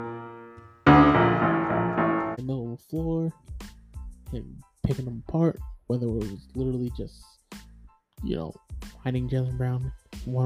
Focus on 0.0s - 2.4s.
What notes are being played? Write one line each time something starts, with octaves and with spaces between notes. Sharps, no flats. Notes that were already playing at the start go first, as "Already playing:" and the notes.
Already playing: A#2 A#3
D2 D3
A#1 A#2
A1 A2
A#1 A#2
A1 A2